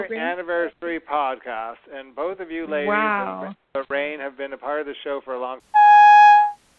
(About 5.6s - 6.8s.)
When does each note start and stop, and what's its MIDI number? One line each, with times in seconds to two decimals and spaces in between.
5.76 6.50 80